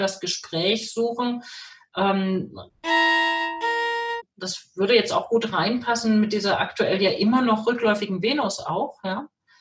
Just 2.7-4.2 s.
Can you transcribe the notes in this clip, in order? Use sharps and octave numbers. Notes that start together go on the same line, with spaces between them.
E4 A#5
A#4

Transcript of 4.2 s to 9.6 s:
das würde jetzt auch gut reinpassen mit dieser aktuell ja immer noch rückläufigen Venus auch. Ja?